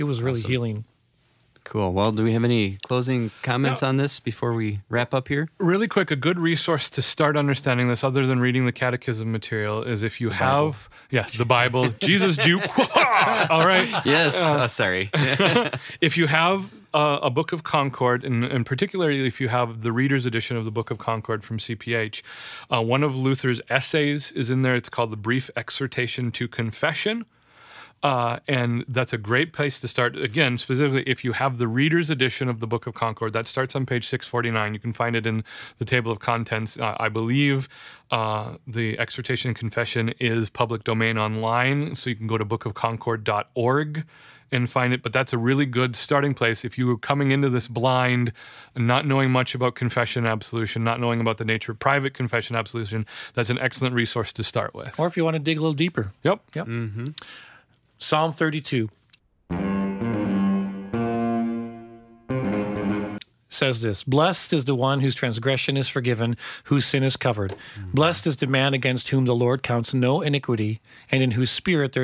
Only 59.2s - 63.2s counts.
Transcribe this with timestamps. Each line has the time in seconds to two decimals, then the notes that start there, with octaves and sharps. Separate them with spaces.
59.51 F2
59.57 G2
60.01 A#2
60.13 G#2
60.26 G2
60.94 A#2
62.30 C3
62.44 G2
62.52 G#2
62.76 G#2
62.83 G2
62.89 G#2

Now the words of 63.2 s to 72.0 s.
says this Blessed is the one whose transgression is forgiven, whose sin is covered. Blessed is the man against whom the Lord counts no iniquity, and in whose spirit there